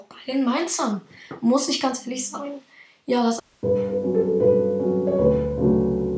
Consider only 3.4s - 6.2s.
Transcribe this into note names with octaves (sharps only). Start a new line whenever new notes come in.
G2 B4
B4
F#3 C#4
A4
G2 B4
F#3 C#4
C#5
D2 B4
C#3 F#3 A3 D4